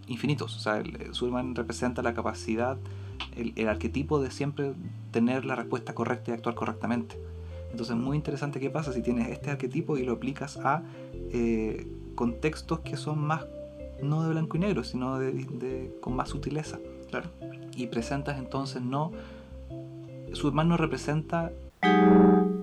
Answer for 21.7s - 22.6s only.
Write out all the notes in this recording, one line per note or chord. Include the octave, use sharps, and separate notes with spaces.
F#3 G#3 D#4 G4 G#4